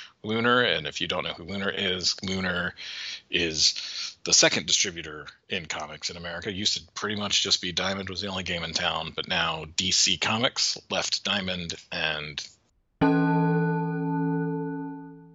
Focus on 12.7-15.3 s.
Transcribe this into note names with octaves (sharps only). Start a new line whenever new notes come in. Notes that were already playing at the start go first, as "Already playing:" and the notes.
E3 C#4 A4 A5 F#6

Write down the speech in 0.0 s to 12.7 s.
Lunar, and if you don't know who Lunar is, Lunar is the second distributor in comics in America. It used to pretty much just be Diamond was the only game in town, but now DC Comics left Diamond and